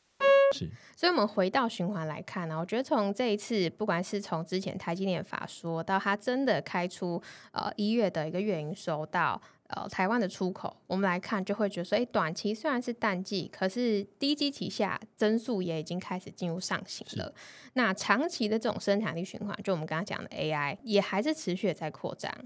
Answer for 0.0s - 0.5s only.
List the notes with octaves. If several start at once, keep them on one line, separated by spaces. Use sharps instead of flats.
C#5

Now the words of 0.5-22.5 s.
是，所以我们回到循环来看呢，我觉得从这一次，不管是从之前台积电法说到它真的开出呃一月的一个月营收到。呃，台湾的出口，我们来看就会觉得说，哎，短期虽然是淡季，可是低基期下增速也已经开始进入上行了。那长期的这种生产力循环，就我们刚刚讲的 AI，也还是持续在扩张。